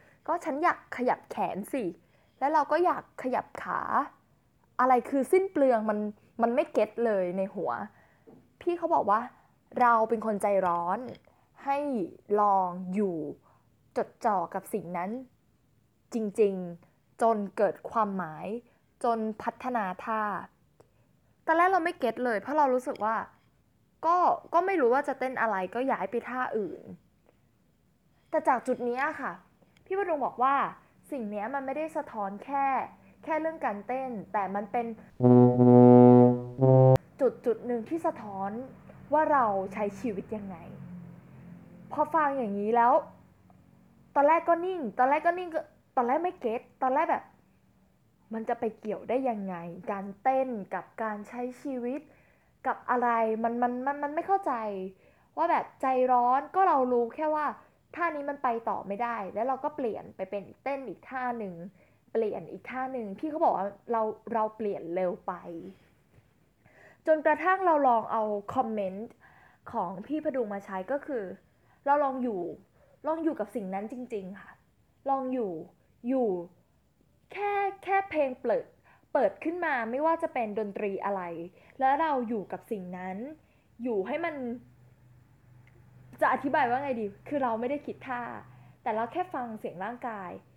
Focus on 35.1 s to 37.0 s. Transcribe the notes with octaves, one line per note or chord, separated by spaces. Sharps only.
B2
B2
C3